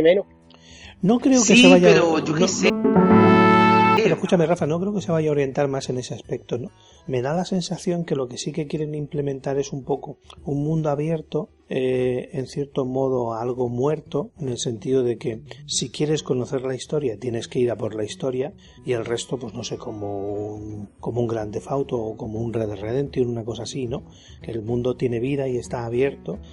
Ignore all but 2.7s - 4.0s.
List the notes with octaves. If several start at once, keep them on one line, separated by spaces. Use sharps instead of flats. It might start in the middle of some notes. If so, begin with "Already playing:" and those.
Already playing: A3
A3
F#3 A4
A2
A2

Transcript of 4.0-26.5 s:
no, pero escúchame, Rafa, no creo que se vaya a orientar más en ese aspecto, ¿no? Me da la sensación que lo que sí que quieren implementar es un poco un mundo abierto, eh, en cierto modo algo muerto, en el sentido de que si quieres conocer la historia tienes que ir a por la historia y el resto, pues no sé, como un, como un Grand Theft o como un Red Dead Redemption, una cosa así, ¿no? Que el mundo tiene vida y está abierto,